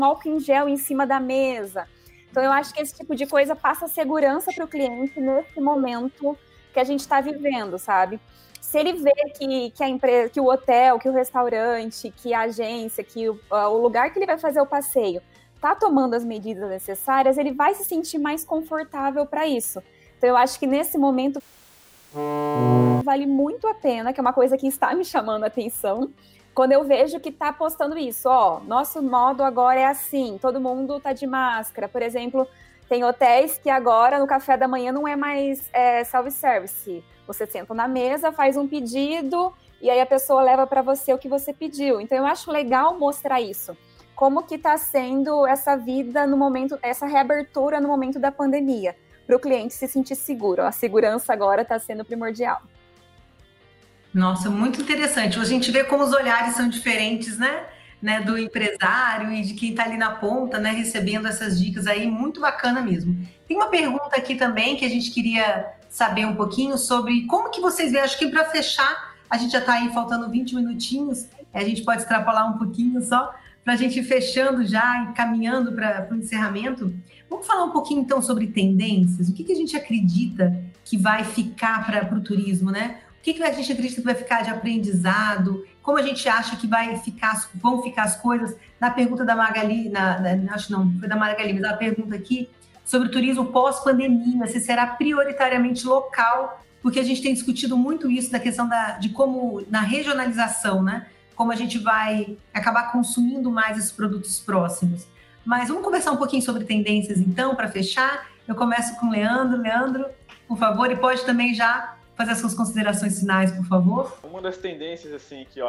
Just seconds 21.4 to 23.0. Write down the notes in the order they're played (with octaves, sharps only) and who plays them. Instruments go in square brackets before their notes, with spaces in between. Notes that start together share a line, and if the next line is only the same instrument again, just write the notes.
[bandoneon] D3
[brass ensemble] B2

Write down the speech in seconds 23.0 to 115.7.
vale muito a pena, que é uma coisa que está me chamando a atenção, quando eu vejo que está postando isso. Ó, nosso modo agora é assim, todo mundo está de máscara. Por exemplo, tem hotéis que agora no café da manhã não é mais é, self-service. Você senta na mesa, faz um pedido e aí a pessoa leva para você o que você pediu. Então, eu acho legal mostrar isso como que está sendo essa vida no momento, essa reabertura no momento da pandemia, para o cliente se sentir seguro. A segurança agora está sendo primordial. Nossa, muito interessante. A gente vê como os olhares são diferentes, né? né do empresário e de quem está ali na ponta, né? Recebendo essas dicas aí, muito bacana mesmo. Tem uma pergunta aqui também que a gente queria saber um pouquinho sobre como que vocês veem. Acho que para fechar, a gente já está aí faltando 20 minutinhos, a gente pode extrapolar um pouquinho só, para a gente ir fechando já e caminhando para o encerramento, vamos falar um pouquinho então sobre tendências. O que, que a gente acredita que vai ficar para o turismo, né? O que, que a gente acredita que vai ficar de aprendizado? Como a gente acha que vai ficar, vão ficar as coisas? Na pergunta da Magali, na, na, acho não, foi da Magali, mas ela pergunta aqui sobre o turismo pós-pandemia, se será prioritariamente local, porque a gente tem discutido muito isso da questão da, de como na regionalização, né? Como a gente vai acabar consumindo mais esses produtos próximos. Mas vamos conversar um pouquinho sobre tendências, então, para fechar. Eu começo com o Leandro. Leandro, por favor, e pode também já fazer as suas considerações finais, por favor. Uma das tendências, assim, que eu